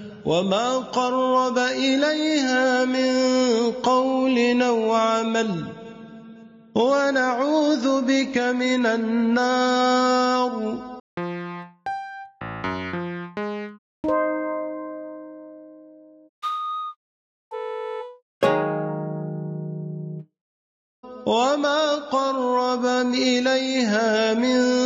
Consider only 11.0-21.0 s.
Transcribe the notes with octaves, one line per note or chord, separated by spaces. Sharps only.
F3
G5
A1
F#2
F3
G#3
D#4 C5
D#6
A4 B4
D#3 F#3 G#3 A#3 G#4 C#5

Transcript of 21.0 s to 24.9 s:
وما قرب إليها من